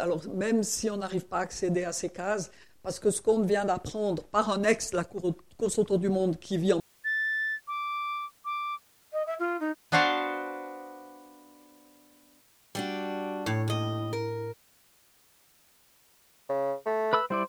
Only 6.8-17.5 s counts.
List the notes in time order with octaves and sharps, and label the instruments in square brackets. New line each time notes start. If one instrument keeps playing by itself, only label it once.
[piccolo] A6
D6
D6
[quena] D#5
E5
F4
D#4
[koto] B3 D4 F#4 C5 F5 A5
[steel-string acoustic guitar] G3 D4 F#4
[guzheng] A2 [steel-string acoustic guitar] C#5
[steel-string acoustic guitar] D#2 D#5
A#4
[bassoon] C#3
A3
[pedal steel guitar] B4 B5 E6
[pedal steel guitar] G3 E4 D5 [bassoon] C5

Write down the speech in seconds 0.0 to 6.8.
Alors, même si on n'arrive pas à accéder à ces cases, parce que ce qu'on vient d'apprendre par un ex de la course autour du monde qui vit en